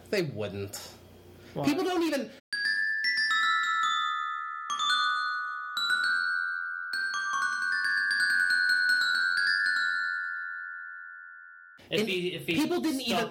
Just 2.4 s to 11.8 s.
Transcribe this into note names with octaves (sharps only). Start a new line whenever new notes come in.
G#6
A6
B6
A6
E6
F6
E6
D#6
D6
D#6
F#6
F6
F#6
G6
G6
D6
C#6
F#6
F#6
G6
A6
G#6
G6
G#6
F#6
G6
F#6
F#6
F#6
F#6
F6
G6
G#6
A6
F#6
F6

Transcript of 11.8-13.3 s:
If he, if he people didn't even.